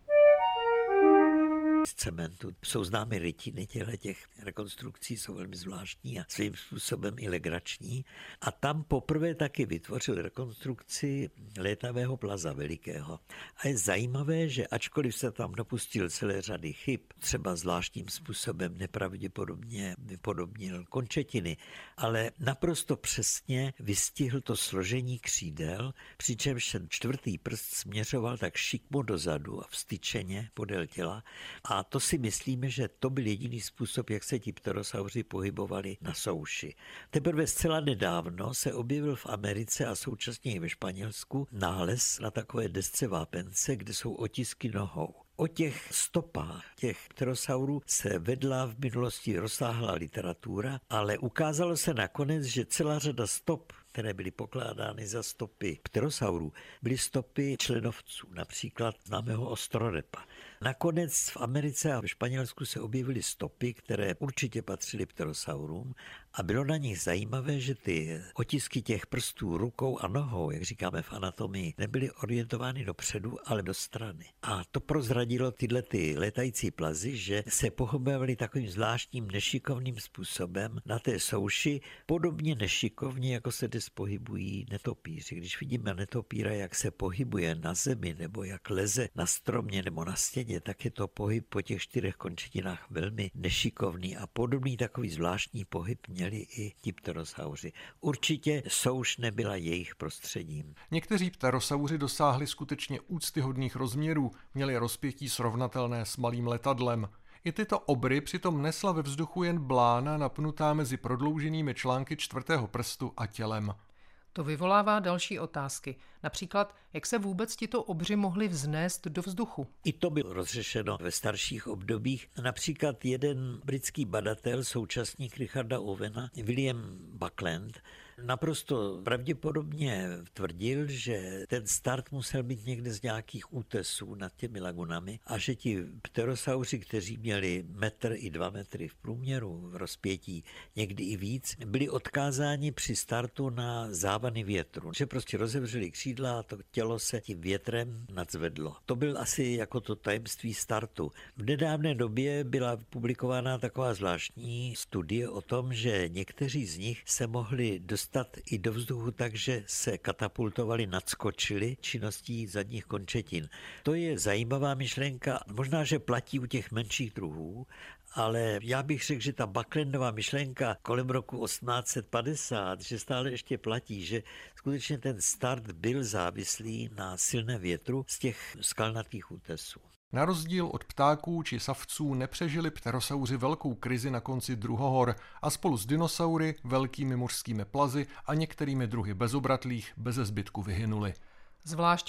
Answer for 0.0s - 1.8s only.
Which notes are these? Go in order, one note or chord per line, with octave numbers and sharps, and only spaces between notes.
D5
F#5
A#5
A#4
F#5
G4
D#4
D#4
D#4
D#4
D#4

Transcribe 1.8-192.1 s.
z cementu. Jsou známy rytiny těchto těch rekonstrukcí, jsou velmi zvláštní a svým způsobem i legrační. A tam poprvé taky vytvořil rekonstrukci létavého plaza velikého. A je zajímavé, že ačkoliv se tam dopustil celé řady chyb, třeba zvláštním způsobem nepravděpodobně vypodobnil končetiny, ale naprosto přesně vystihl to složení křídel, přičemž ten čtvrtý prst směřoval tak šikmo dozadu a vstyčeně podél těla a to si myslíme, že to byl jediný způsob, jak se ti pterosauři pohybovali na souši. Teprve zcela nedávno se objevil v Americe a současně i ve Španělsku nález na takové desce vápence, kde jsou otisky nohou. O těch stopách těch pterosaurů se vedla v minulosti rozsáhlá literatura, ale ukázalo se nakonec, že celá řada stop které byly pokládány za stopy pterosaurů, byly stopy členovců, například známého ostrorepa. Nakonec v Americe a v Španělsku se objevily stopy, které určitě patřily pterosaurům a bylo na nich zajímavé, že ty otisky těch prstů rukou a nohou, jak říkáme v anatomii, nebyly orientovány dopředu, ale do strany. A to prozradilo tyhle ty letající plazy, že se pohybovaly takovým zvláštním nešikovným způsobem na té souši, podobně nešikovně, jako se dnes pohybují netopíři. Když vidíme netopíra, jak se pohybuje na zemi nebo jak leze na stromě nebo na stěně, tak je to pohyb po těch čtyřech končetinách velmi nešikovný a podobný takový zvláštní pohyb měli i ti pterosauři. Určitě souš nebyla jejich prostředím. Někteří pterosauři dosáhli skutečně úctyhodných rozměrů, měli rozpětí srovnatelné s malým letadlem. I tyto obry přitom nesla ve vzduchu jen blána napnutá mezi prodlouženými články čtvrtého prstu a tělem. To vyvolává další otázky. Například, jak se vůbec tito obři mohli vznést do vzduchu? I to bylo rozřešeno ve starších obdobích. Například jeden britský badatel, současník Richarda Owena, William Buckland, naprosto pravděpodobně tvrdil, že ten start musel být někde z nějakých útesů nad těmi lagunami a že ti pterosauři, kteří měli metr i dva metry v průměru v rozpětí, někdy i víc, byli odkázáni při startu na závany větru. Že prostě rozevřeli křídla a to tělo se tím větrem nadzvedlo. To byl asi jako to tajemství startu. V nedávné době byla publikována taková zvláštní studie o tom, že někteří z nich se mohli dostat dostat i do vzduchu tak, že se katapultovali, nadskočili činností zadních končetin. To je zajímavá myšlenka, možná, že platí u těch menších druhů, ale já bych řekl, že ta Bucklandová myšlenka kolem roku 1850, že stále ještě platí, že skutečně ten start byl závislý na silné větru z těch skalnatých útesů. Na rozdíl od ptáků či savců nepřežili pterosauři velkou krizi na konci druhohor a spolu s dinosaury, velkými mořskými plazy a některými druhy bezobratlých beze zbytku vyhynuli. Zvlášť